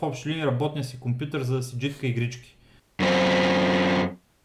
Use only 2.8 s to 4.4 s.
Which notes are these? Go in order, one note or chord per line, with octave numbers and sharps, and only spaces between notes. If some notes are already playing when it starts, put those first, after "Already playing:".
F#2 C4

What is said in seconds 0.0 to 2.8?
общи линии работния си компютър, за да си джитка игрички.